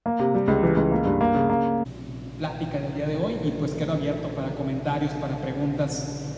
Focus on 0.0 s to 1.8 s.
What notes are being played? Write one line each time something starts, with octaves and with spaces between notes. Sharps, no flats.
A#3
C3
G3
C#2
E3
C#2
A#3
G2
A#3
C#3
A#3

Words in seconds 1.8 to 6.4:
plática del día de hoy y pues quedo abierto para comentarios, para preguntas.